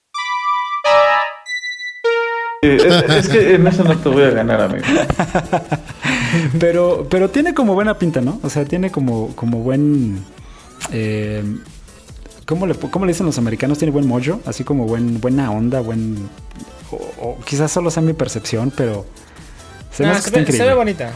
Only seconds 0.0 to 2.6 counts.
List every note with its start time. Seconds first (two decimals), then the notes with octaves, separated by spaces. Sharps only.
0.14 B5 D6
0.84 D5 D#5 G#5 A#5 B5 E6
1.46 B6
2.04 A#4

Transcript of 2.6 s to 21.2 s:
es, es que en eso no te voy a ganar, amigo. Pero, pero tiene como buena pinta, ¿no? O sea, tiene como, como buen. eh, ¿cómo, le, ¿Cómo le dicen los americanos? Tiene buen mojo, así como buen, buena onda, buen. O, o quizás solo sea mi percepción, pero. Se Ah, se, ve, se ve increíble. bonita,